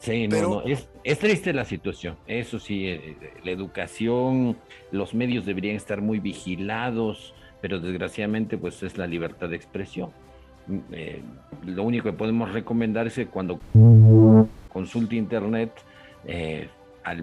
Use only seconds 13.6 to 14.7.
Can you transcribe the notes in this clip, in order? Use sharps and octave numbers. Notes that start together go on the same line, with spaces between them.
A2
A#2
A2